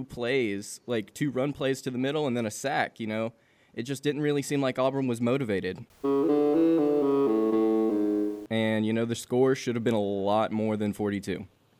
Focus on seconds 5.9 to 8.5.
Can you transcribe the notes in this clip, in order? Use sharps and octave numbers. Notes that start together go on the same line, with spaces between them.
C#3
E3
D3
E3
D3
C#3
A2
A2
G#2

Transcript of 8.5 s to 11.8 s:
And you know, the score should have been a lot more than 42.